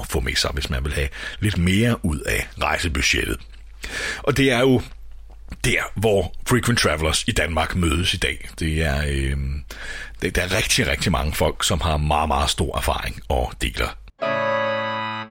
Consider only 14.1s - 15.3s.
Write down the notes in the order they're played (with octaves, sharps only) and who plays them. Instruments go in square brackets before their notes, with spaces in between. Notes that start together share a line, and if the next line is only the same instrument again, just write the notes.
[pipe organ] A2 B5 D#6 [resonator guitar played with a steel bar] C#3 D5 E5 [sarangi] C#5